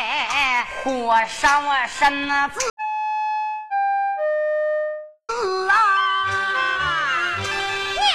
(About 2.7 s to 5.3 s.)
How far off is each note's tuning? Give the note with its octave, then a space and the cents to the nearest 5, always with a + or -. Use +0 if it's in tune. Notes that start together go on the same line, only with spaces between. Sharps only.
A5 -45
G5 +20
D#5 -35